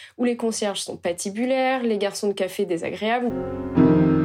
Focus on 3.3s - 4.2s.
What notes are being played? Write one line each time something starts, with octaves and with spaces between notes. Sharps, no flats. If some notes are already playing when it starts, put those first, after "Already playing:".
Already playing: F#2 C#3 F#3 C4
F2 C3 D#3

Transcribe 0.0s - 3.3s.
où les concierges sont patibulaires, les garçons de café désagréables.